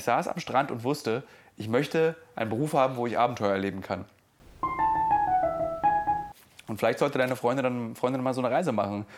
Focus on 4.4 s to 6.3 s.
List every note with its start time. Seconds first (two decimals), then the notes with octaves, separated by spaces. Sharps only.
4.63 C6
4.79 A5
4.95 A5
5.11 G#5
5.27 F#5
5.43 E5
5.60 E5
5.84 G#5
6.07 G#5